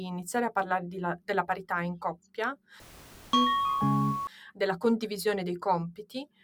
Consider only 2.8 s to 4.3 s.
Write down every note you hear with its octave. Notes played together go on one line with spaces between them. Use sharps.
B3 B4 C#6
A#6
C6 D#6
C#3 G#3 G#5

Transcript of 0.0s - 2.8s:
iniziare a parlare la, della parità in coppia,